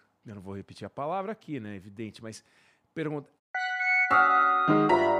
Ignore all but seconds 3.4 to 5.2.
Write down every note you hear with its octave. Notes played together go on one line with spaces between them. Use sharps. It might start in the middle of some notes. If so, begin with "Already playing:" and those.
F#5 F#6 B6
C#7
C#4 F#4 F5 D#6 E6
D#3 G#3
G2 F4 E5 A#5 B5 B6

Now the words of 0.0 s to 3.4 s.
Eu não vou repetir a palavra aqui, né? Evidente, mas pergunta.